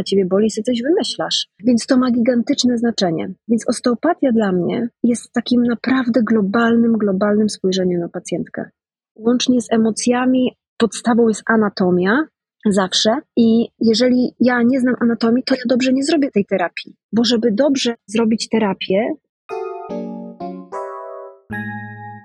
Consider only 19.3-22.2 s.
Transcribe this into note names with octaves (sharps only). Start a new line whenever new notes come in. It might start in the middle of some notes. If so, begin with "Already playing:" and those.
F#4 G4 A4 F5 D#6
F#3 A#3 D4 G#4
F#3 C#4 F4
G4 B4 C#5 D#5 E5
A2 G#3 G#5 A#6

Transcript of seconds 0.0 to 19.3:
ciebie boli sobie coś wymyślasz. Więc to ma gigantyczne znaczenie. Więc osteopatia dla mnie jest takim naprawdę globalnym, globalnym spojrzeniem na pacjentkę. Łącznie z emocjami, podstawą jest anatomia, zawsze. I jeżeli ja nie znam anatomii, to ja dobrze nie zrobię tej terapii. Bo żeby dobrze zrobić terapię